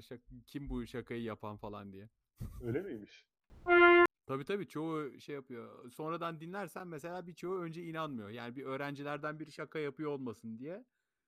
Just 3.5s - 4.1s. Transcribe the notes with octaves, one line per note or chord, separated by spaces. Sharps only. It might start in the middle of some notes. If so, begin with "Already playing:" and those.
F4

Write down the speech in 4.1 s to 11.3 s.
Tabii tabii çoğu şey yapıyor. Sonradan dinlersen mesela birçoğu önce inanmıyor. Yani bir öğrencilerden bir şaka yapıyor olmasın diye